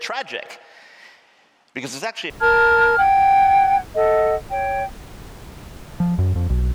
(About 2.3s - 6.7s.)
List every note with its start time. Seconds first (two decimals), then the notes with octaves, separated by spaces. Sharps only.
2.41 A#4 A5 F6 G#6
2.98 F#5 G5 G#6
3.95 A4 D#5 F#5
4.50 C#5 G5
6.00 F3
6.19 F#2
6.35 F2
6.50 B1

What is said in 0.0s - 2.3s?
tragic because it's actually